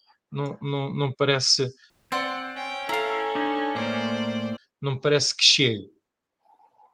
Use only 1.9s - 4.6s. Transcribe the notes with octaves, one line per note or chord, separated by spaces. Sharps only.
C4 D5 F#5 C6
C#4 G5
E4 A4 F5 A5 A#5
D4 D#4
A2 A#3 C5 D5